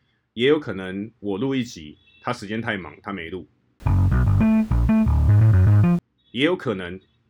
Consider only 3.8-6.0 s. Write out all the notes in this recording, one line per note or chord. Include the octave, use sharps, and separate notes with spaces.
F#1
B1
G1
A3
A#1
A3
D1
G#2
A2
F#2
G#2
F3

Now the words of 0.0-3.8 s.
也有可能我录一集，他时间太忙，他没录；